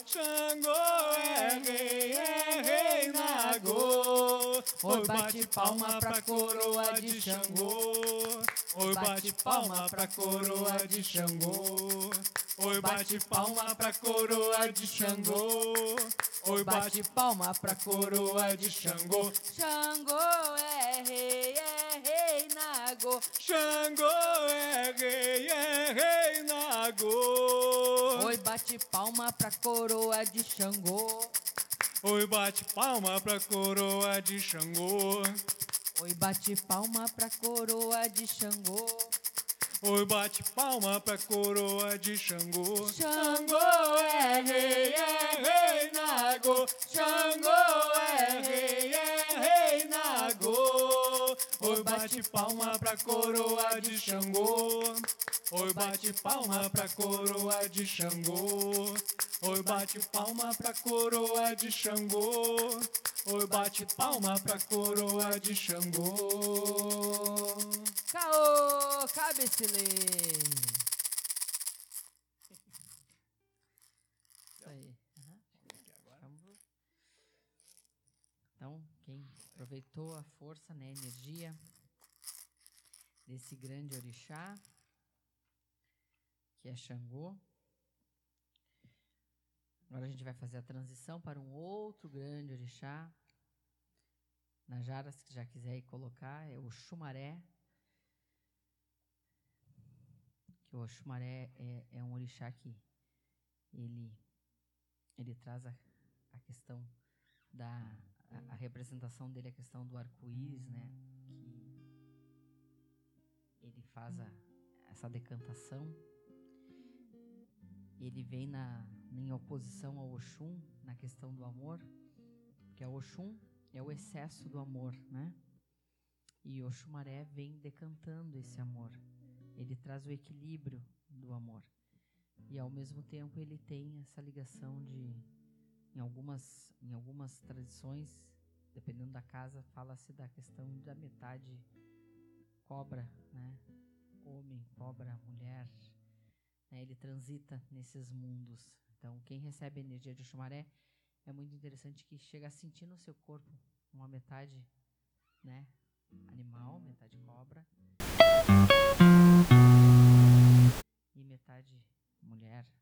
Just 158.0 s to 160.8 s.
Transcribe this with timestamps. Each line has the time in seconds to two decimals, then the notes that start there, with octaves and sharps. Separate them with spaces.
158.20 E5
158.49 G2
158.70 C#5
159.00 F3
159.51 B2